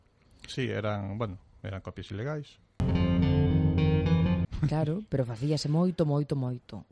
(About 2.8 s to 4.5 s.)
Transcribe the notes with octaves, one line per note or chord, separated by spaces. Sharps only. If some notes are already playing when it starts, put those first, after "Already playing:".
Already playing: G1 F2 C3
F#3
F3
D3
D#3
D#3
E3
F3